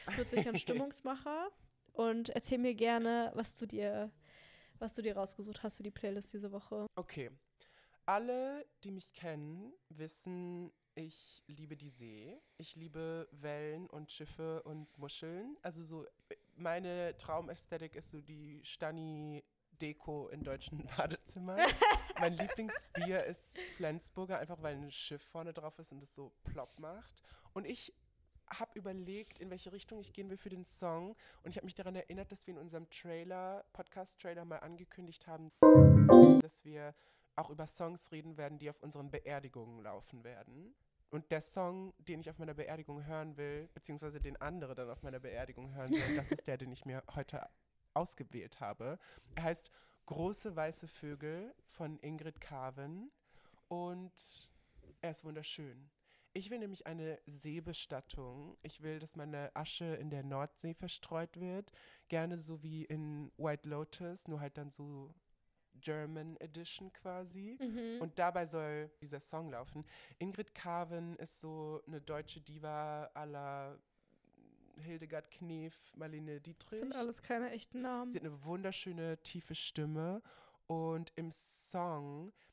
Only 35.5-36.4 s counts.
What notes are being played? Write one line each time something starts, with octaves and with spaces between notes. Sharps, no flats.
D#4 B4 C5
F2 G#2 C#3
G#2 D3
B3 F4 G4 C5 D5
D#3 C4